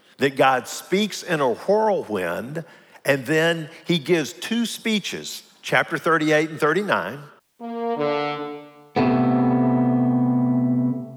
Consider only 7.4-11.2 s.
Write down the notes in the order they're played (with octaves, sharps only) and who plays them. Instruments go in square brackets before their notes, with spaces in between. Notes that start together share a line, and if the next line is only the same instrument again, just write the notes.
[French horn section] A#3
D3
[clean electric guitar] C3 A3 B3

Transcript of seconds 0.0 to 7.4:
that God speaks in a whirlwind, and then he gives two speeches chapter 38 and 39,